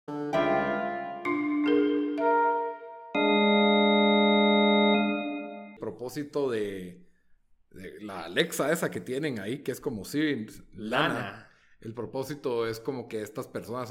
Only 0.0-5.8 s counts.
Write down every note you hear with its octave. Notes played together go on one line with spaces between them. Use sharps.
D3
C#2 G3 F4 E5 G5
D4 F4 C6
D4 G#4 A#4
A#4 E5
G#3 D4 F5 D#6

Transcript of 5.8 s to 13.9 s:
propósito de la Alexa esa que tienen ahí, que es como Siri, Lana, Lana. el propósito es como que estas personas